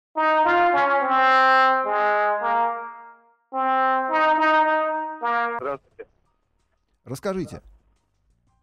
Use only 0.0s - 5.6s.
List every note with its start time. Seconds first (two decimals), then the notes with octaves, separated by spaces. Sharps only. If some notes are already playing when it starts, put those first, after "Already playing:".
0.16 D#4
0.45 F4
0.73 C#4
1.01 C4
1.85 G#3
2.41 A#3
3.53 C4
4.10 D#4
4.38 D#4
4.66 D#4
5.22 A#3